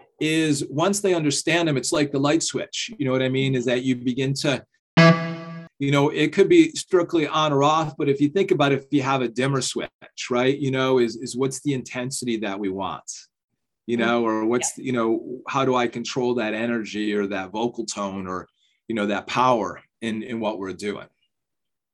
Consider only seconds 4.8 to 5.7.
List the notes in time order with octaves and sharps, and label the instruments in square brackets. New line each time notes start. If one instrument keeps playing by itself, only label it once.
[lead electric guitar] E3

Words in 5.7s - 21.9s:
you know it could be strictly on or off but if you think about it if you have a dimmer switch right you know is is what's the intensity that we want? You know or what's yeah. you know how do i control that energy or that vocal tone or you know that power in in what we're doing?